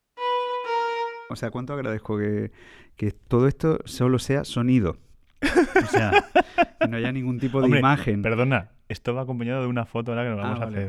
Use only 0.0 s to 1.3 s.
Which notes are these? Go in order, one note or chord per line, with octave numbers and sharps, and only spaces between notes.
B4
A#4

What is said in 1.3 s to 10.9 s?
O sea, cuánto agradezco que, que todo esto solo sea sonido. O sea, que no haya ningún tipo de hombre, imagen. Perdona, esto va acompañado de una foto ahora que nos Ah, vamos a vale, hacer.